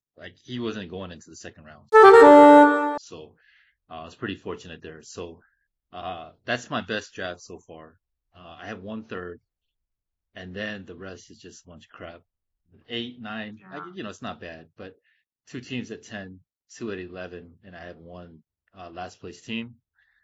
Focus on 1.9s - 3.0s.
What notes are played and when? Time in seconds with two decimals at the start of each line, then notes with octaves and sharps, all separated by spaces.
1.94 A4
2.03 G4
2.13 A#4
2.22 D4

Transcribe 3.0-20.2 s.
So, uh, I was pretty fortunate there. So, uh, that's my best draft so far. Uh, I have one third and then the rest is just a bunch of crap. Eight, nine, I, you know, it's not bad, but two teams at 10, two at 11, and I have one, uh, last place team.